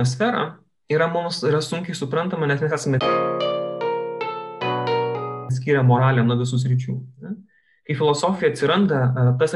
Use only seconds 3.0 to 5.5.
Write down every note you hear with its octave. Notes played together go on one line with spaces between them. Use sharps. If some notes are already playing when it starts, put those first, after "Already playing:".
C#3 F3 A#3 C#4 D#5
D5
A#4
A4
B2 F#3 A3 D4 B4
A#4
G#4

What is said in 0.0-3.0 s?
sferą, yra mums yra sunkiai suprantama, nes mes esame